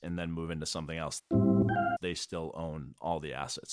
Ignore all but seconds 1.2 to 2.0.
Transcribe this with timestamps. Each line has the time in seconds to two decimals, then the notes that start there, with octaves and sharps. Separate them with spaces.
1.31 A2 G3 C4 E4
1.69 G5
1.76 F5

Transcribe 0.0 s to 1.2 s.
and then move into something else.